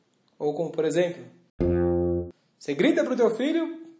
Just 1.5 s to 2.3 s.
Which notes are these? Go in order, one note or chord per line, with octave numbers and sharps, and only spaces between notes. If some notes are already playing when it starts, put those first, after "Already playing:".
F2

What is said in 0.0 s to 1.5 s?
Ou como, por exemplo,